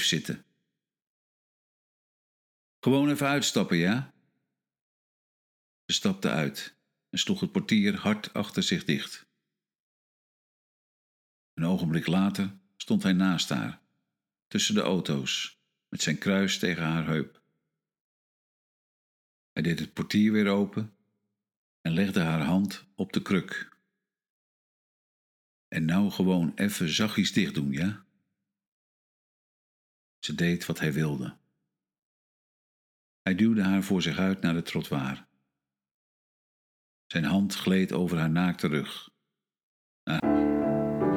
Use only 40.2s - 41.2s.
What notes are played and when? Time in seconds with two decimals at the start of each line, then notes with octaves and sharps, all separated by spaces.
40.22 D2 D3 A3 E4
40.62 D2 D3 A3 E4
41.01 E3 G3 D4